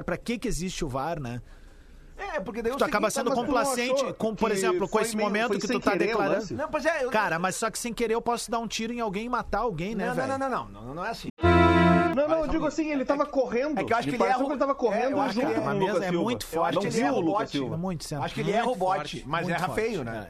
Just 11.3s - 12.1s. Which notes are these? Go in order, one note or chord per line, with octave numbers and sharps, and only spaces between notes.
F2 E4 F4